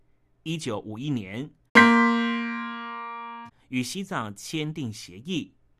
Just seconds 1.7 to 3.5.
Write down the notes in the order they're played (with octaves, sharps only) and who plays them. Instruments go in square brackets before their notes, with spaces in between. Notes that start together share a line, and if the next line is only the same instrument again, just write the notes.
[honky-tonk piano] A#3 C6 G6 B6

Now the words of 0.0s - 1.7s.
一九五一年